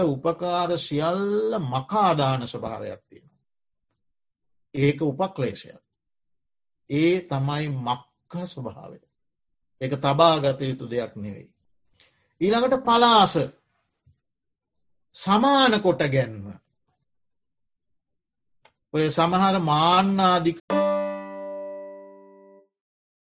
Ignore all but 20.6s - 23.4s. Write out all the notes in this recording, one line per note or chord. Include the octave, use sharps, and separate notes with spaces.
G3 D4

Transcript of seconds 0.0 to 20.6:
උපකාර සියල්ල මකාදාන ස්වභාවයක් තියෙනවා. ඒක උපක්ලේශයක්. ඒ තමයි මක්ක ස්වභාවය. එක තබාගත යුතු දෙයක් නෙවෙයි. ඊළඟට පලාස සමාන කොට ගැන්ම ඔය සමහර මාන්නාධික